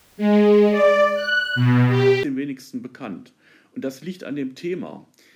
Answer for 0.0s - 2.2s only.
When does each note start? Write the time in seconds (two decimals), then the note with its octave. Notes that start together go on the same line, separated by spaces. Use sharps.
0.17 G#3
0.71 D5
1.14 F#6
1.55 B2
1.88 G4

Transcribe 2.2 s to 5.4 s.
den wenigsten bekannt. Und das liegt an dem Thema.